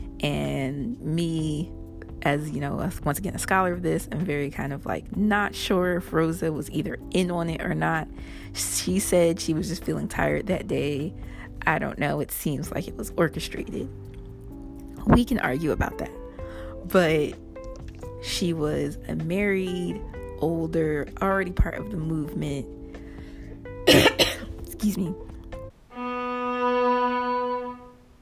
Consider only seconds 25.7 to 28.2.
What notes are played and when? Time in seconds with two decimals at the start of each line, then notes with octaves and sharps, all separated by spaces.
25.93 B3
26.61 B4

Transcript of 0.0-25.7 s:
And me, as you know, once again, a scholar of this, I'm very kind of like not sure if Rosa was either in on it or not. She said she was just feeling tired that day. I don't know. It seems like it was orchestrated. We can argue about that. But she was a married, older, already part of the movement. excuse me.